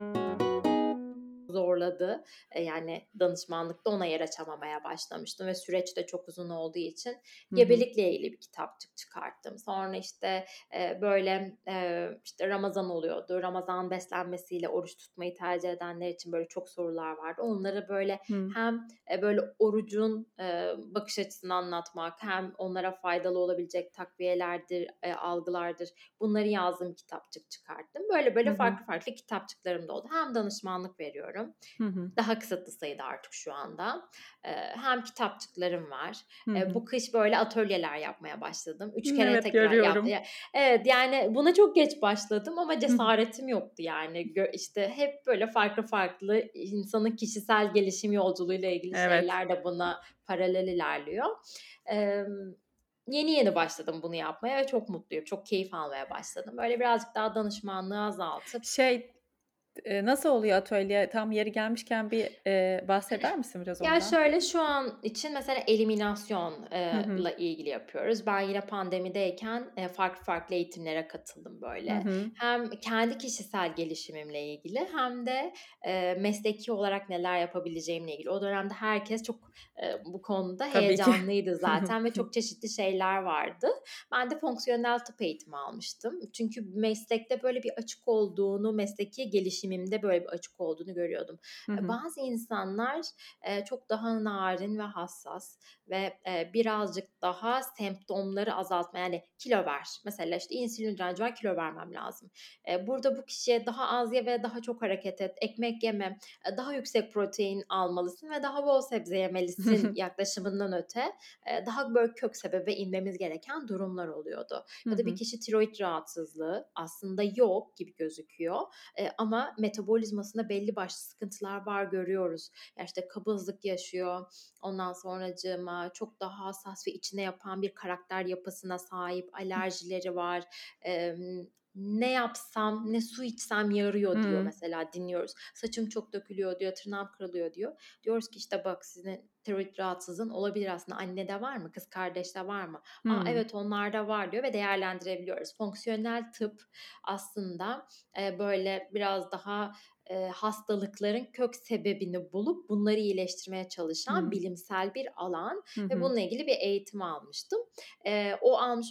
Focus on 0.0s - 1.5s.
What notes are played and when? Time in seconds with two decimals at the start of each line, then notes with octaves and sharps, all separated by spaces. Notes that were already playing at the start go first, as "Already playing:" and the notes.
Already playing: G#3
0.15 C#4 F#4
0.27 F#2
0.40 F#4 B4
0.64 B3 D#4 G#4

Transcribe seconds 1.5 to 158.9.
zorladı. E, yani danışmanlıkta ona yer açamamaya başlamıştım ve süreç de çok uzun olduğu için Hı-hı. gebelikle ilgili bir kitapçık çıkarttım. Sonra işte e, böyle e, işte Ramazan oluyordu. Ramazan beslenmesiyle oruç tutmayı tercih edenler için böyle çok sorular vardı. Onları böyle Hı. Hem e, böyle orucun e, bakış açısını anlatmak hem onlara faydalı olabilecek takviyelerdir, e, algılardır. Bunları yazdığım kitapçık çıkarttım. Böyle böyle Hı-hı. farklı farklı kitapçıklarım da oldu. Hem danışmanlık veriyorum. Hı-hı. Daha kısıtlı sayıda artık şu anda. hem kitapçıklarım var. bu kış böyle atölyeler yapmaya başladım. Üç kere evet, tekrar görüyorum. yaptım. Evet yani buna çok geç başladım ama cesaretim yoktu yani. işte hep böyle farklı farklı insanın kişisel gelişim yolculuğuyla ilgili evet. şeyler de buna paralel ilerliyor. Ee, yeni yeni başladım bunu yapmaya ve çok mutluyum. Çok keyif almaya başladım. Böyle birazcık daha danışmanlığı azaltıp. Şey nasıl oluyor atölye? Tam yeri gelmişken bir e, bahseder misin biraz ondan? Ya şöyle şu an için mesela eliminasyonla e, ilgili yapıyoruz. Ben yine pandemideyken e, farklı farklı eğitimlere katıldım böyle. Hı hı. Hem kendi kişisel gelişimimle ilgili hem de e, mesleki olarak neler yapabileceğimle ilgili. O dönemde herkes çok e, bu konuda Tabii heyecanlıydı ki. zaten ve çok çeşitli şeyler vardı. Ben de fonksiyonel tıp eğitimi almıştım. Çünkü meslekte böyle bir açık olduğunu, mesleki gelişim gelişimimde böyle bir açık olduğunu görüyordum. Hı hı. Bazı insanlar e, çok daha narin ve hassas ve e, birazcık daha semptomları azaltma yani kilo ver. Mesela işte insülin direnci var kilo vermem lazım. E, burada bu kişiye daha az ye ve daha çok hareket et. Ekmek yeme. E, daha yüksek protein almalısın ve daha bol sebze yemelisin yaklaşımından öte. E, daha böyle kök sebebe inmemiz gereken durumlar oluyordu. Ya da bir kişi tiroid rahatsızlığı aslında yok gibi gözüküyor. E, ama metabolizmasında belli başlı sıkıntılar var görüyoruz. Ya işte kabızlık yaşıyor. Ondan sonracığıma çok daha hassas ve içine yapan bir karakter yapısına sahip. Alerjileri var. Ee, ne yapsam ne su içsem yarıyor diyor hmm. mesela dinliyoruz. Saçım çok dökülüyor diyor, tırnağım kırılıyor diyor. Diyoruz ki işte bak sizin tiroid rahatsızlığın olabilir aslında. Annede var mı? Kız kardeşte var mı? Hmm. Aa, evet onlarda var diyor ve değerlendirebiliyoruz. Fonksiyonel tıp aslında e, böyle biraz daha e, hastalıkların kök sebebini bulup bunları iyileştirmeye çalışan hmm. bilimsel bir alan hmm. ve bununla ilgili bir eğitim almıştım. E, o almış